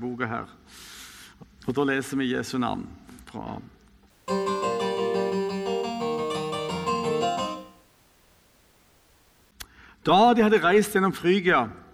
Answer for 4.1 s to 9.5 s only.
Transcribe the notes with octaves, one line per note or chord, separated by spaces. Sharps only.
G3 C5
D4 C5
A#2 C5
G3 D5
A#2
G3
G3
G3
A#3
A#3
D#3
D#3
D5
D#3 D#5
D#3 D5
F2 A#4
A#3 C5
D#3 A4
C4 F4
C4 D#4